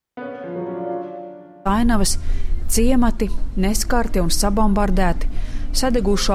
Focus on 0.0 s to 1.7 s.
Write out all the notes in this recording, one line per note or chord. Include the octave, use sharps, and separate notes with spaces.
B3
C#4
F3
F#3
C#4
D4
F4
D4